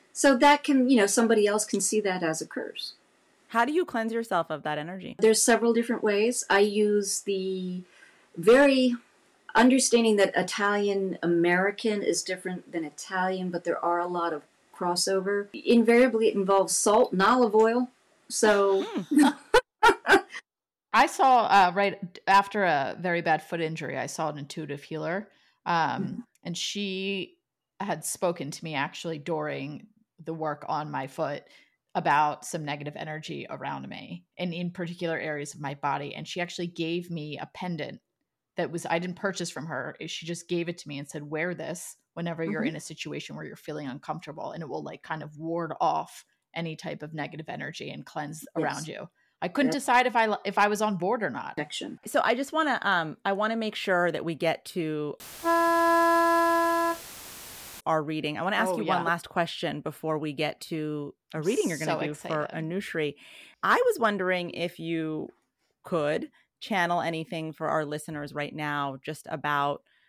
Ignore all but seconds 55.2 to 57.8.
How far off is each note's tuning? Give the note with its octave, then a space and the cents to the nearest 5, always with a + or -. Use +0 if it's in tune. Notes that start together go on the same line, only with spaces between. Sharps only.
E4 +30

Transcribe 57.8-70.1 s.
our reading. I want to ask Oh, you yeah. one last question before we get to a reading you're going to So do for excited. Anushree. I was wondering if you could channel anything for our listeners right now just about